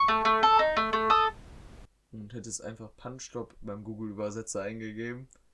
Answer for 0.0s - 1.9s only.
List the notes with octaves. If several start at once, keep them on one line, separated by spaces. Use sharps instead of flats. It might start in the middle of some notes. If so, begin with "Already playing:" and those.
Already playing: C#6
A3
A3
A4
D#4
A3
A3
A4 D#6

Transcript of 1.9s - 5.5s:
und hättest einfach Punchstop beim Google-Übersetzer eingegeben